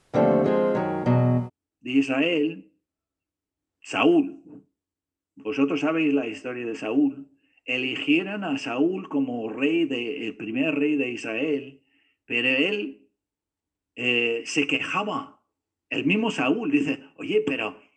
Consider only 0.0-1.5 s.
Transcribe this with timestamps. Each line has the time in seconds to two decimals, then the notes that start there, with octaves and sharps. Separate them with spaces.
0.14 D#2 D3 F3 A3 C4
0.44 F3 G#3 C4 F4
0.75 F#2 D#3 F#3
1.06 E2 B2 F#3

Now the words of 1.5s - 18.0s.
de Israel, Saúl, vosotros sabéis la historia de Saúl, eligieron a Saúl como rey de, el primer rey de Israel, pero él eh, se quejaba. El mismo Saúl dice, oye, pero